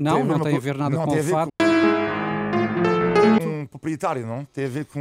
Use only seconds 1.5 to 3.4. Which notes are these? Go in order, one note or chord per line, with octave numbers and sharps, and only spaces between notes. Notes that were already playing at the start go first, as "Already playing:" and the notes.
G#2 E4
G#3
G#1
G#1
A2 F4
F3
A4
B1
G#4
A3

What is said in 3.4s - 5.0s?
Tem a ver com proprietário, não? Tem a ver com...